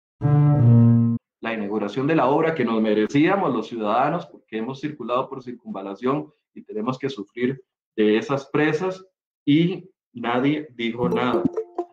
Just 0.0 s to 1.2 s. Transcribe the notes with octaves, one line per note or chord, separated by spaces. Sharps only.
D3
A#2